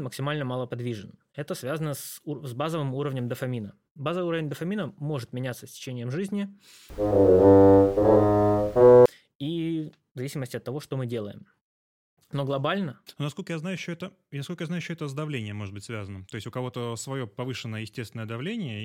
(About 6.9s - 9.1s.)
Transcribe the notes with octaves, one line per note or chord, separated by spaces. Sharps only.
G#2
G2
F#2
G2
G#2
A2
G#2
B2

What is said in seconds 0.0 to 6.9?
максимально малоподвижен. Это связано с, с базовым уровнем дофамина. Базовый уровень дофамина может меняться с течением жизни